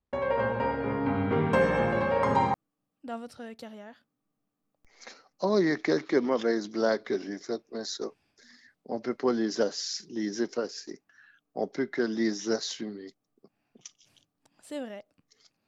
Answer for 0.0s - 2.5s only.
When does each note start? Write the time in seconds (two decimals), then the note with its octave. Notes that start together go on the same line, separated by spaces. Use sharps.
0.13 C2 C#5
0.22 C5
0.30 A#4
0.37 A#2 G#3 C5
0.59 C#2 A#4
0.83 C#3 G#3
1.06 G2
1.30 D#3 G3 A#3
1.53 A#1 C5
1.77 A#2 F3 G#3
1.92 C#5
2.00 F1 C5
2.11 A#4 C#5
2.23 F2 C3 F3 G#3 G#5 C6
2.35 G5 A#5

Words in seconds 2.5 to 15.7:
dans votre carrière? Oh, il y a quelques mauvaises blagues que j'ai faites, mais ça, on ne peut pas les, les effacer. On peut que les assumer. C'est vrai.